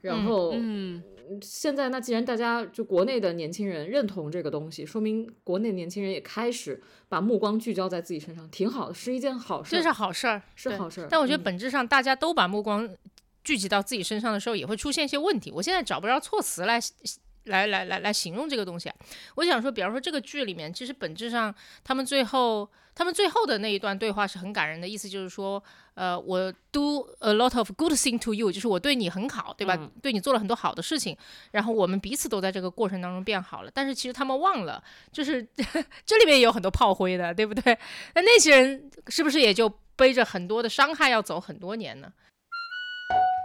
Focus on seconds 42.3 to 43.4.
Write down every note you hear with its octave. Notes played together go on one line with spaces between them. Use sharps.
F6
F#6
F#5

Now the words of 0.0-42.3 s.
然后，嗯，现在那既然大家就国内的年轻人认同这个东西，说明国内年轻人也开始把目光聚焦在自己身上，挺好的，是一件好事儿，这是好事儿，是好事儿。但我觉得嗯本质上，大家都把目光聚集到自己身上的时候，也会出现一些问题。我现在找不着措辞来来来来来形容这个东西啊。我想说，比方说这个剧里面，其实本质上他们最后他们最后的那一段对话是很感人的，意思就是说，呃，我 do a lot of good thing to you，就是我对你很好，对吧？嗯对你做了很多好的事情，然后我们彼此都在这个过程当中变好了。但是其实他们忘了，就是这里面也有很多炮灰的，对不对？那那些人是不是也就背着很多的伤害要走很多年呢？